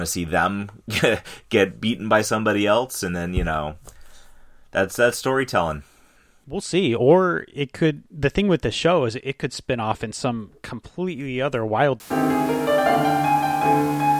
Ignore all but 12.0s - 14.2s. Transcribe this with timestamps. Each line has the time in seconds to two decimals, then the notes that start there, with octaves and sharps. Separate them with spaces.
12.10 D2 C3 D#3 G4
12.30 G#4
12.49 A#4
12.67 D5
12.78 G5
12.86 D#2 D3 F5
13.05 G5
13.24 G#5
13.42 G5
13.61 D2 D3 G#5
14.00 G#5